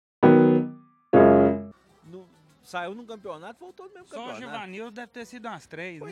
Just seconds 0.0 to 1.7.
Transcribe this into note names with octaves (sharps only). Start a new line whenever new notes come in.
D#3 F#3 B3
F#2 C#3 G#3 C#4 F4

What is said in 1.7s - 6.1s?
no- saiu no campeonato voltou no mesmo Só o campeonato. Givanildo deve ter sido umas três, né?